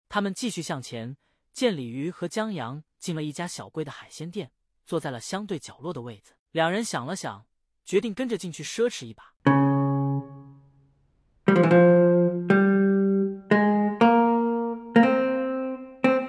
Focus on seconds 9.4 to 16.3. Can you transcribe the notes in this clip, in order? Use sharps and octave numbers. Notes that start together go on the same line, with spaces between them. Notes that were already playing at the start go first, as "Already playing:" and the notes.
C#3
G3
F3
E3
F3
G3
G#3
A#3
A#3
C4
C4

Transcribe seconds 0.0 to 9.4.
他们继续向前，见鲤鱼和江阳进了一家小贵的海鲜店，坐在了相对角落的位子。两人想了想，决定跟着进去奢侈一把。